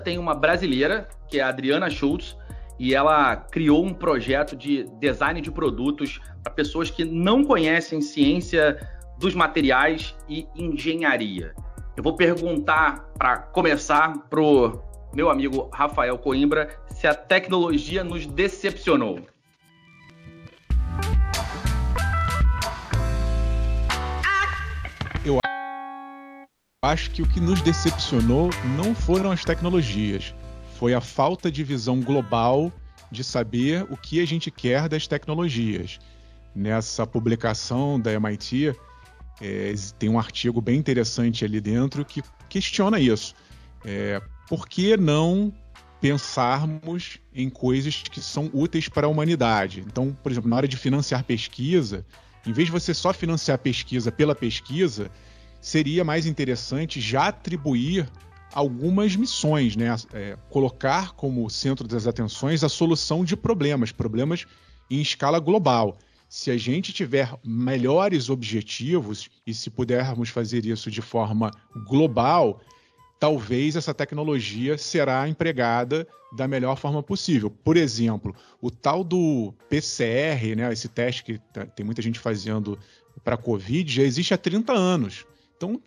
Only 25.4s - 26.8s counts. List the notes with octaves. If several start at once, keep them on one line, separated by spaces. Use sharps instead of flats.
C#4 G5 G6